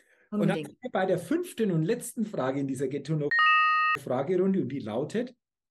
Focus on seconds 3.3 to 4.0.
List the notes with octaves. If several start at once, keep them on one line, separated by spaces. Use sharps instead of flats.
A#6
D#6
E7